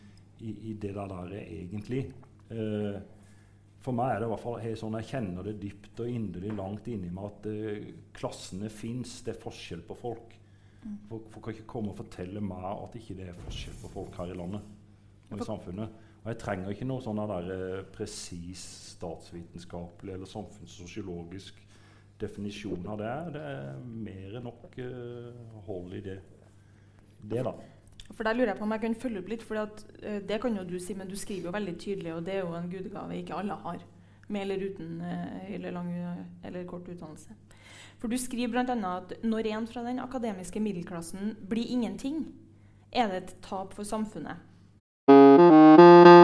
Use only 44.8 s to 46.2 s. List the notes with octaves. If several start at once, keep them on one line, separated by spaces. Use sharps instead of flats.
C#3
F3
D#3
F3
F3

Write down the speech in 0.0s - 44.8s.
i, i det der, der egentlig. Eh, for meg er det i hvert fall helt sånn jeg kjenner det dypt og inderlig langt inni meg at eh, klassene fins. Det er forskjell på folk. Mm. Folk, folk, kan ikke komme og fortelle meg at ikke det er forskjell på folk her i landet og i samfunnet. Og jeg trenger ikke noe sånn der eh, presis statsvitenskapelig eller samfunnssosiologisk definisjon av det. Det er mer enn nok uh, hold i det. Det, da. For der lurer jeg på om jeg kan følge opp litt, for uh, det kan jo du si, men du skriver jo veldig tydelig, og det er jo en gudegave ikke alle har. Med eller uten eller lang eller kort utdannelse. For du skriver bl.a. at når en fra den akademiske middelklassen blir ingenting, er det et tap for samfunnet.